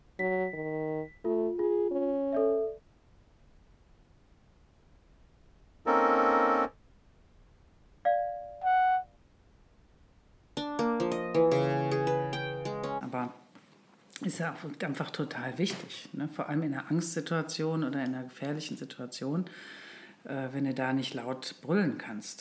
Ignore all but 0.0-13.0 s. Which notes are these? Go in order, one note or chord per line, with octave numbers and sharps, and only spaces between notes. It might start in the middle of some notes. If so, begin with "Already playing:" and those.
F#3 B6
D#3
A3 F4
F4 G#4
C#4
A4 D5 E5
A#3 C4 C#4 D#4 A4 A#4
D5 F5
F#5
D4
A#3
F3
D#5
E3
C#3
G#4
B4
G5
G#3
C#4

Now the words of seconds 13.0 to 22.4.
Aber ist ja auch einfach total wichtig. Ne? Vor allem in einer Angstsituation oder in einer gefährlichen Situation, äh, wenn du da nicht laut brüllen kannst.